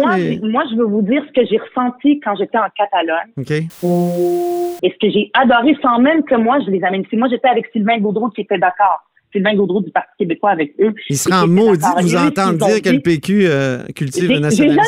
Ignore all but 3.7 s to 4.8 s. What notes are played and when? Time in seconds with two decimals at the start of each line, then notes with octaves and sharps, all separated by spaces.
3.83 F3
4.18 F4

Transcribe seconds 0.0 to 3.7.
moi, mais- moi, je veux vous dire ce que j'ai ressenti quand j'étais en Catalogne